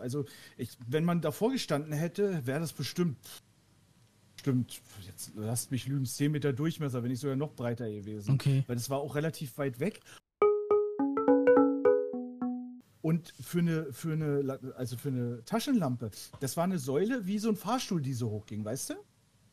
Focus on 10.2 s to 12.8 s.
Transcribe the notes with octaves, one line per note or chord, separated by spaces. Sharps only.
G#4
G#4
C#4
A4
C#4 B4
B4
C#4 A4
G#4 B4
B3
B3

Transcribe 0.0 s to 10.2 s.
Also ich, wenn man davor gestanden hätte, wäre das bestimmt, bestimmt, jetzt lasst mich lügen, 10 Meter Durchmesser, wenn nicht sogar noch breiter gewesen. Okay. Weil das war auch relativ weit weg.